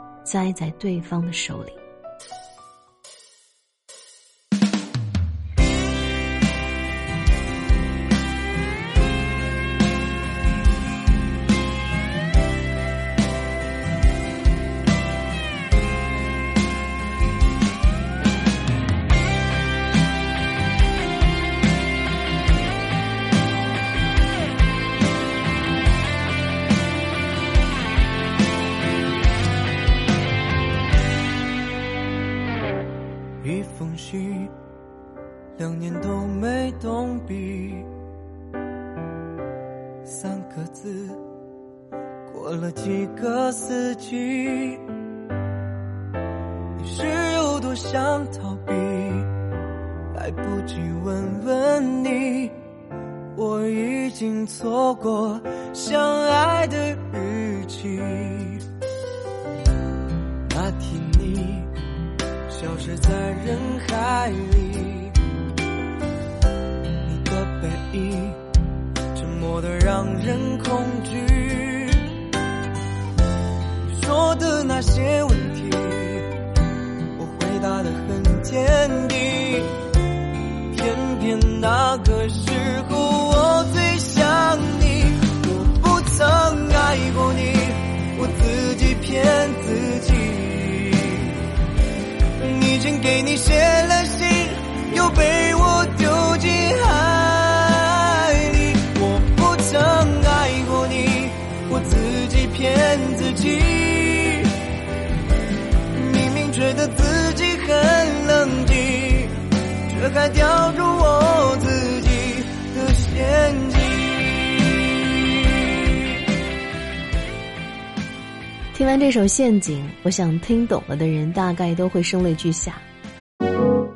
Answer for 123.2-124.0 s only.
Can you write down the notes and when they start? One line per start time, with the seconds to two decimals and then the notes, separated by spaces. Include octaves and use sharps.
123.40 F#2 F#4
123.57 C#3 G#3 B3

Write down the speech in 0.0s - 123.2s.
栽在对方的手里。三个字，过了几个四季。你是有多想逃避？来不及问问你，我已经错过相爱的日期。那天你。消失在人海里，你的背影默的让人恐惧。你说的那些问题，我回答的很坚定。偏偏那个时候我最想你，我不曾爱过你，我自己骗自己。已经给你写了信，又被骗自己。明明觉得自己很冷静，却还掉入我自己的陷阱。听完这首《陷阱》，我想听懂了的人大概都会声泪俱下。